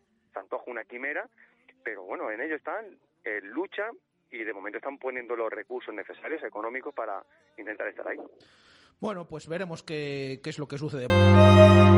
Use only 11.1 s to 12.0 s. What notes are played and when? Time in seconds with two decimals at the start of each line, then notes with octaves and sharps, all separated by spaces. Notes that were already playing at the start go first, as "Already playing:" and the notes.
Already playing: G2 F3 C5
11.36 D#5